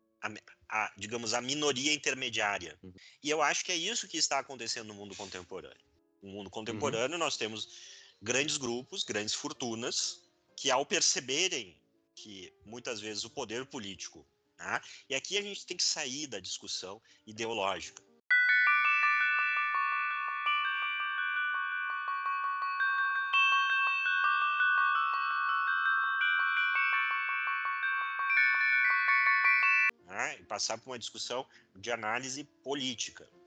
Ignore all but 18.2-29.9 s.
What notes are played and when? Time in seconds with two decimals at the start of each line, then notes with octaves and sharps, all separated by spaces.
18.31 F#6 B6
18.49 F#6 A6 C#7
18.67 D6 B6 D7
18.84 D6 C#7 E7
19.03 D6 A6
19.21 F#6
19.39 D6
19.57 D6
19.75 C#6
19.92 C#6
20.11 F#6
20.28 C#6
20.46 D6 D7 F#7
20.65 G6
20.82 D6
21.00 D6
21.18 F#6
21.36 F#6
21.54 C#6
21.72 F#6
21.90 C#6
22.08 C#6
22.26 C#6
22.44 C#6
22.62 C#6
22.80 G6
22.98 G6
23.16 G6
23.33 C#6 E7 G7
23.52 C#6
23.70 G6
23.87 C#6
24.06 F#6
24.24 D6
24.42 D6
24.60 F#6
24.78 C#6
24.95 E6
25.14 C#6
25.31 E6
25.49 E6
25.67 G6
25.86 G6
26.04 C#6
26.21 F#6 D7 F#7
26.39 C#6
26.57 F#6 D7 F#7
26.75 C#6 C#7 E7
26.93 C#6 A6 C#7
27.11 C#6
27.29 C#6
27.47 C#6
27.65 C#6
27.83 G6
28.01 C#6
28.19 C#6
28.30 D7
28.37 F#6 A6 C#7
28.55 C#6
28.61 A6
28.72 F#6
28.84 B6
28.90 C#6
29.08 C#6 A6 C#7
29.26 C#6 A6 C#7
29.44 C#6 B6 D7
29.62 C#6 C#7 E7